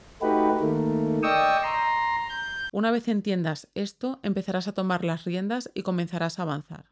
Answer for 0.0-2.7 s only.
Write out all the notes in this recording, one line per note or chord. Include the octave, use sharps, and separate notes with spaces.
A3 D#4 F#4 G4 B4
D#3 A3 A#3
D5 D#5 G5 C#6 D#6 E6
A#5 C6
G6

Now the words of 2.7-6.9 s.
Una vez entiendas esto, empezarás a tomar las riendas y comenzarás a avanzar.